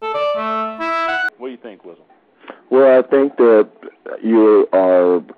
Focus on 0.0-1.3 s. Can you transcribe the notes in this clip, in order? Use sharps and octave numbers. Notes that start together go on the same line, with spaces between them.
A4
D5
A3
E4
F#5